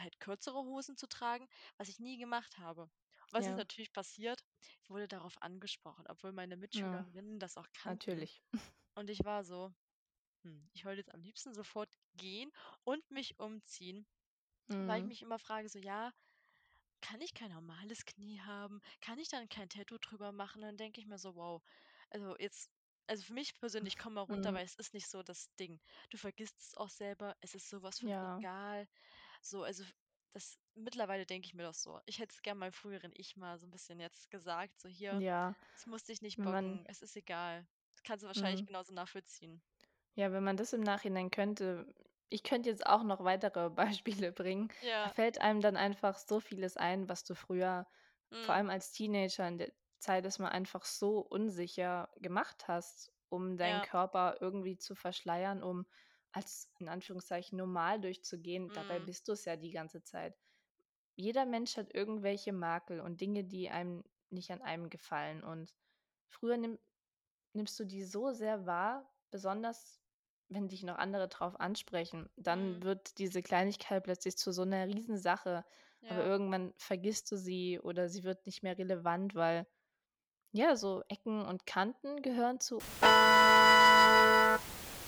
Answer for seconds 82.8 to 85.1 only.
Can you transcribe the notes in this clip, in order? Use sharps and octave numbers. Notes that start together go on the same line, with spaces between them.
A3 A4 B4 B5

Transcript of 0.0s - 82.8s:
halt kürzere Hosen zu tragen, was ich nie gemacht habe. Was ist Ja. natürlich passiert? Ich wurde darauf angesprochen, obwohl meine Ja, Mitschülerinnen das auch kannten. natürlich. Und ich war so: „Hm, ich wollte jetzt am liebsten sofort gehen und mich umziehen“, weil ich Mhm. mich immer frage so: „Ja, kann ich kein normales Knie haben? Kann ich dann kein Tattoo drüber machen?“ Dann denke ich mir so: „Wow, also jetzt“ also für mich persönlich, komm mal runter, Mhm. weil es ist nicht so das Ding. Du vergisst es auch selber, es ist so was von Ja. egal. So, also das mittlerweile denke ich mir doch so. Ich hätte es gern meinem früheren Ich mal so 'n bisschen jetzt gesagt, so: „Hier, Ja, es muss dich nicht wenn man bocken, es ist egal.“ Das kannst du wahrscheinlich Mhm. genauso nachvollziehen. Ja, wenn man das im Nachhinein könnte ich könnte jetzt auch noch weitere Beispiele bringen. Da Ja. fällt einem dann einfach so vieles ein, was du früher, vor Mhm. allem als Teenager in der Zeit ist man einfach so unsicher, gemacht hast, um deinen Ja. Körper irgendwie zu verschleiern, um als in Anführungszeichen normal durchzugehen. Dabei Mhm. bist du's ja die ganze Zeit. Jeder Mensch hat irgendwelche Makel und Dinge, die einem nicht an einem gefallen. Und früher nimm nimmst du die so sehr wahr, besonders wenn dich noch andere drauf ansprechen. Dann Mhm. wird diese Kleinigkeit plötzlich zu so 'ner Riesensache, aber Ja. irgendwann vergisst du sie oder sie wird nicht mehr relevant, weil, ja, so Ecken und Kanten gehören zu